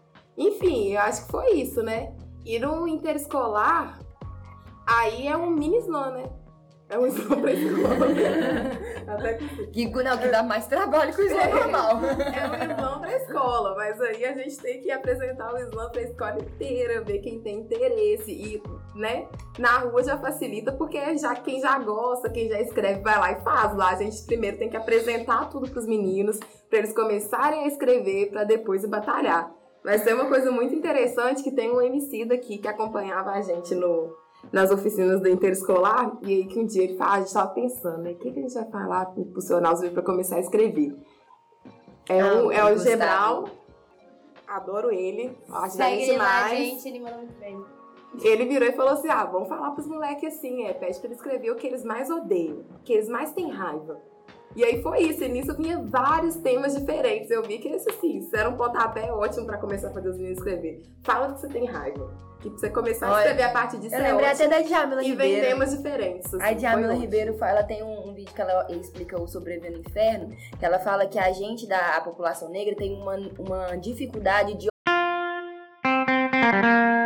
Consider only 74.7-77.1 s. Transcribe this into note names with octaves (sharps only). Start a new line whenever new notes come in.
F4
C4
C4
C4
A#3
G3
A#3